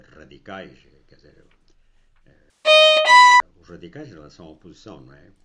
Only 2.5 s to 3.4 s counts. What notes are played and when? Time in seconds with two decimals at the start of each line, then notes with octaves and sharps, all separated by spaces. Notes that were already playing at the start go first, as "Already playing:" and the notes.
2.67 D#5
3.07 B5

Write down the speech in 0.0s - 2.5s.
radicais, quer dizer, eh,